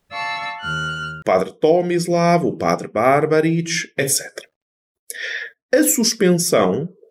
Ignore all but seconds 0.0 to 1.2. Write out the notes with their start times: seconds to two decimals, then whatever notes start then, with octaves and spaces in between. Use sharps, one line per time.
0.12 D5 F5 A5 C#6 E6
0.61 D#2 F6 F#6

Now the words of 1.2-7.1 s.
padre Tomislav, o padre Barbarich, etc. A suspensão